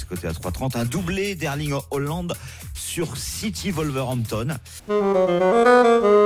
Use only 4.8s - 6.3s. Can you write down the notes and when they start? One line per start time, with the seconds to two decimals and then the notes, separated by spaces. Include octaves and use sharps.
4.89 G#3
5.01 G3
5.14 F#3
5.27 F3
5.40 F#3
5.52 A#3
5.65 B3
5.83 A#3
6.02 G#3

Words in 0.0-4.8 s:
côté à 3,30. Un doublé d'Erling Holland sur City Wolverhampton.